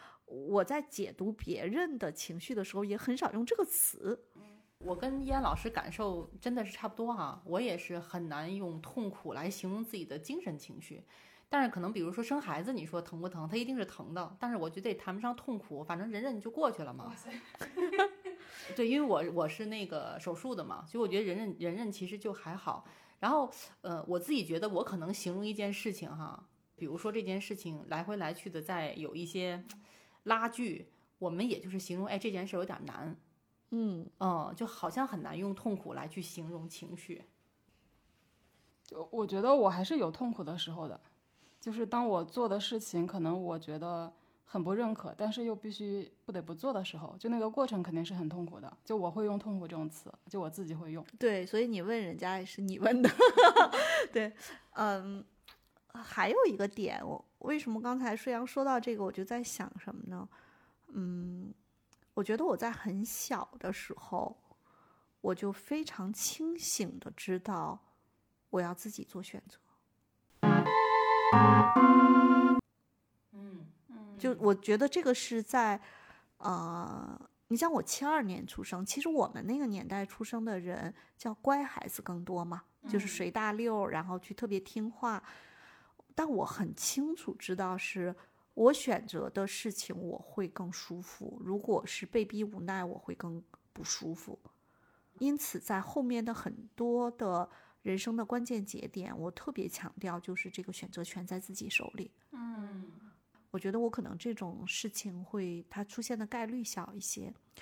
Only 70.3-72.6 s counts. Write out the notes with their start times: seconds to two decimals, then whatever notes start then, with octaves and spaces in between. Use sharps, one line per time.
70.43 D3 F3 G#3
70.66 A4 C5 B5
71.32 A2 G#3 C4 F#5 A#5 D6
71.76 B3 C4 F4 C6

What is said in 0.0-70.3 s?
我在解读别人的情绪的时候，也很少用这个词？我跟依安老师感受真的是差不多啊，我也是很难用痛苦来形容自己的精神情绪。但是可能，比如说生孩子，你说疼不疼？他一定是疼的。但是我觉得也谈不上痛苦，反正忍忍就过去了嘛。对，因为我我是那个手术的嘛，所以我觉得忍忍忍忍其实就还好。然后，呃，我自己觉得我可能形容一件事情哈，比如说这件事情来回来去的在有一些拉锯，我们也就是形容，哎，这件事有点难。嗯嗯，就好像很难用痛苦来去形容情绪。就我觉得我还是有痛苦的时候的。就是当我做的事情，可能我觉得很不认可，但是又必须不得不做的时候，就那个过程肯定是很痛苦的。就我会用“痛苦”这种词，就我自己会用。对，所以你问人家也是你问的。对，嗯，还有一个点，我为什么刚才舒阳说到这个，我就在想什么呢？嗯，我觉得我在很小的时候，我就非常清醒的知道我要自己做选择。